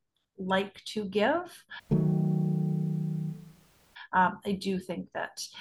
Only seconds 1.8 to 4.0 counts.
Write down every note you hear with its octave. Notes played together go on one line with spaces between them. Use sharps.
D#3 F#3 A3